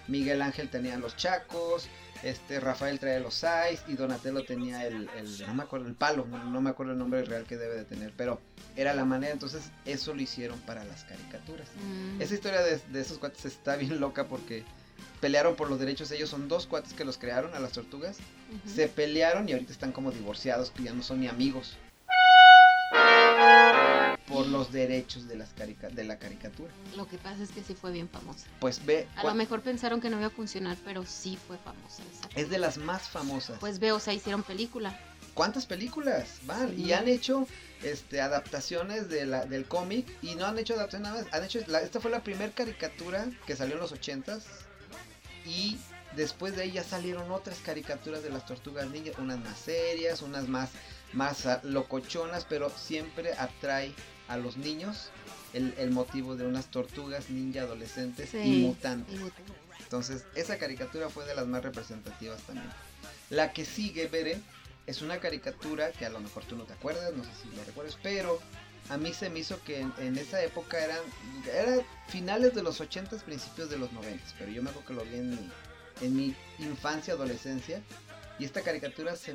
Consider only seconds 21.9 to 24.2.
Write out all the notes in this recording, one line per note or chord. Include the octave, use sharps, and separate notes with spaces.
F#5
B1 A#3 D4 D#4 G4 A#4
A#3 B4 G#5
C#2 G#3 C4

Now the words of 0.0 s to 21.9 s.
Miguel Ángel tenía los chacos, este Rafael traía los sais y Donatello tenía el, el- no me acuerdo el palo, no, no me acuerdo el nombre real que debe de tener, pero era la manera, entonces eso lo hicieron para las caricaturas. Mm. Esa historia de, de esos cuates está bien loca porque pelearon por los derechos, ellos son dos cuates que los crearon a las tortugas, se pelearon y ahorita están como divorciados, que ya no son ni amigos